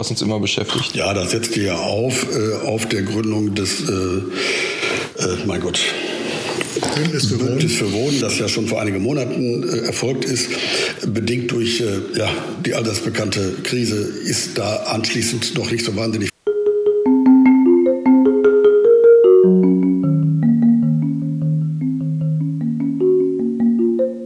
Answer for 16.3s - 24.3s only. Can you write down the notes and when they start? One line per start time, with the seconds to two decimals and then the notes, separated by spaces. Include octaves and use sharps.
16.47 G#4
16.66 G#4
16.86 G#4
17.06 C4
17.26 C4
17.46 C4
17.66 F4
17.86 C5
18.06 C4
18.26 G#4
18.44 G#4
18.65 G#4
18.85 A#4
19.04 A#4
19.24 F#4
19.44 F#3
19.63 C#4
19.83 C#4
20.04 D#3
20.23 D#3
20.43 A#3
20.63 A#3
20.83 D#3
21.02 C#4
21.22 D#3
21.41 D#3
21.62 D#3
21.81 C4
22.01 D#3
22.21 D#3
22.41 C#4
22.61 A#3
22.80 C#4
23.01 F#4
23.20 C#4
23.39 A#3
23.60 A#3
23.79 F4
23.99 C5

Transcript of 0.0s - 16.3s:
was uns immer beschäftigt. Ja, das setzt ja auf, äh, auf der Gründung des, äh, äh, mein Gott, Bündnis für Wohnen. Bündnis für Wohnen, das ja schon vor einigen Monaten äh, erfolgt ist, bedingt durch äh, ja, die allseits Krise, ist da anschließend noch nicht so wahnsinnig